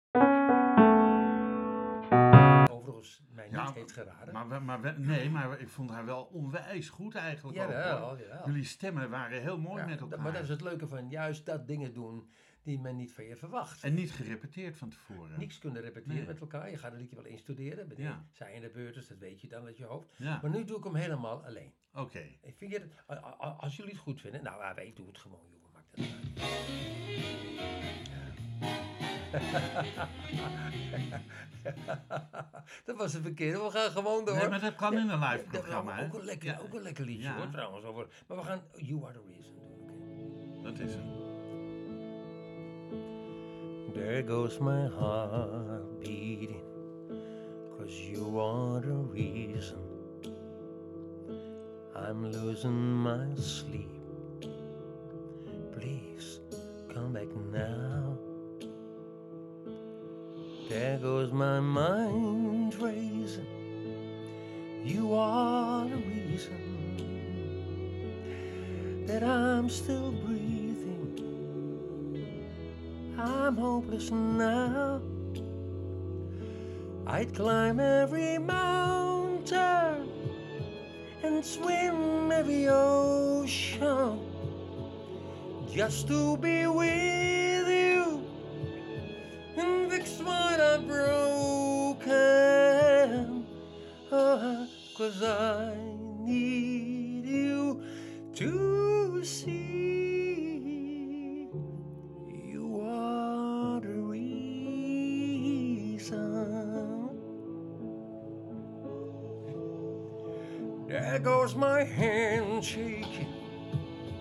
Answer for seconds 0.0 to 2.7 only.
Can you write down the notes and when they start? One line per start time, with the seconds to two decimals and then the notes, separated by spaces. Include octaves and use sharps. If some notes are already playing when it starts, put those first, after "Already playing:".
0.15 B3
0.21 C#4
0.49 B3
0.77 A3
2.12 B2
2.33 C#3